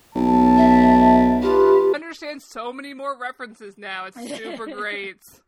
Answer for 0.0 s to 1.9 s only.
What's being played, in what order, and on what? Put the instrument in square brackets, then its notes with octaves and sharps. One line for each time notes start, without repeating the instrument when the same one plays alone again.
[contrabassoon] B1 [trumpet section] A5
[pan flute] E5
[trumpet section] F4 B4 [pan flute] G4